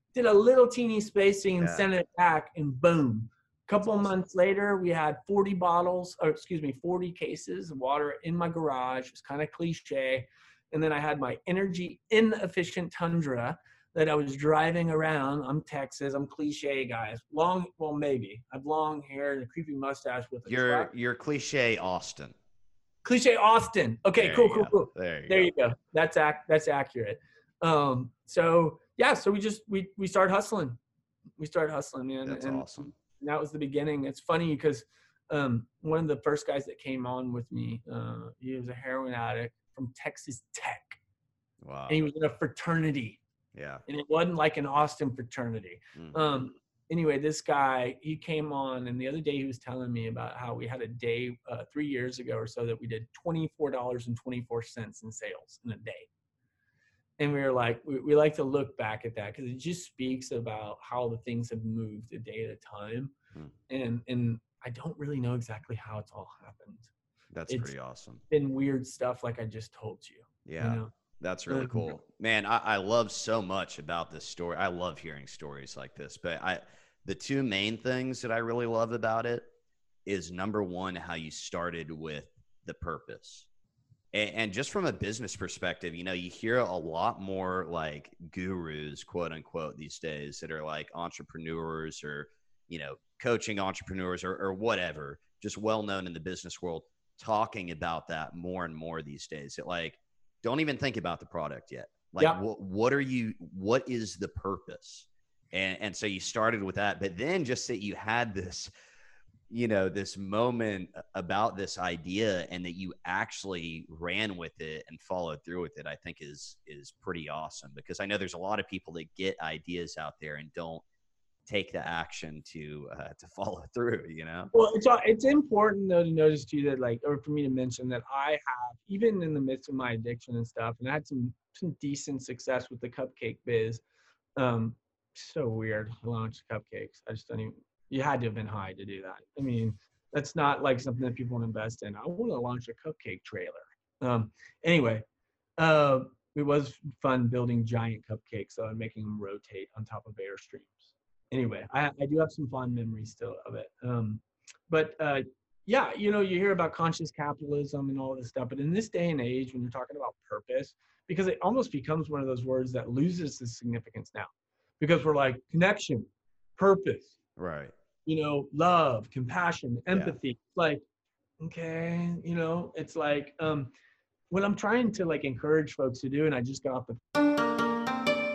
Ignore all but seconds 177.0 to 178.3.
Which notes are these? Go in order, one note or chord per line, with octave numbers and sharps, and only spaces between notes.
D4
A#3
A#3
C4
D5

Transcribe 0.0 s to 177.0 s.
did a little teeny spacing, and Yeah. sent it back, and boom. A couple awesome. months later, we had 40 bottles, or excuse me, 40 cases of water in my garage. It's kind of cliche. And then I had my energy inefficient Tundra that I was driving around. I'm Texas. I'm cliche, guys. Long, well, maybe. I've long hair and a creepy mustache with a You're truck. you're cliche Austin. Cliche Austin. Okay, There cool, cool, go. cool. There you There go. you go. That's ac- that's accurate. Um, so yeah, so we just we we started hustling. We started hustling, man. That's and awesome. that was the beginning. It's funny because um, one of the first guys that came on with me, uh, he was a heroin addict from Texas Tech, Wow. and he was in a fraternity, Yeah. and it wasn't like an Austin fraternity. Mhm. Um, anyway, this guy he came on, and the other day he was telling me about how we had a day uh, three years ago or so that we did twenty four dollars and twenty four cents in sales in a day. And we were like, we, we like to look back at that because it just speaks about how the things have moved a day at a time, Hmm. and and I don't really know exactly how it's all happened. That's It's pretty awesome. been weird stuff like I just told you. Yeah. You know? That's really Mhm. cool. Man, I, I love so much about this story. I love hearing stories like this. But I the two main things that I really love about it is number one, how you started with the purpose. And, and just from a business perspective, you know, you hear a lot more like gurus, quote unquote, these days that are like entrepreneurs or, you know, coaching entrepreneurs or, or whatever, just well known in the business world, talking about that more and more these days. It like, don't even think about the product yet. Like, Yeah. what, what are you, what is the purpose? And, and so you started with that, but then just that you had this, you know, this moment about this idea and that you actually ran with it and followed through with it, I think is, is pretty awesome because I know there's a lot of people that get ideas out there and don't take the action to, uh, to follow through, you know? Well, it's uh, it's important though to notice too that like, or for me to mention that I have even in the midst of my addiction and stuff, and I had some some decent success with the cupcake biz. Um, so weird. I launched cupcakes. I just don't even. You had to have been high to do that. I mean, that's not like something that people want to invest in. I want to launch a cupcake trailer. Um, anyway, uh, it was fun building giant cupcakes though and making them rotate on top of airstreams. Anyway, I, I do have some fond memories still of it. Um, but uh, yeah, you know, you hear about conscious capitalism and all this stuff, but in this day and age, when you're talking about purpose, because it almost becomes one of those words that loses its significance now, because we're like connection, purpose, Right. you know, love, compassion, Yeah. empathy. Like, okay, you know, it's like um, what I'm trying to like encourage folks to do, and I just got off the